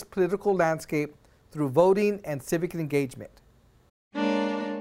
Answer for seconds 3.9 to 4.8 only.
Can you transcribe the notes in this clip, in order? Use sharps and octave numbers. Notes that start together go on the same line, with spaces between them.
G#3 A#3 D4 A#4 C#5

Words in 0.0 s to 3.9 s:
political landscape through voting and civic engagement.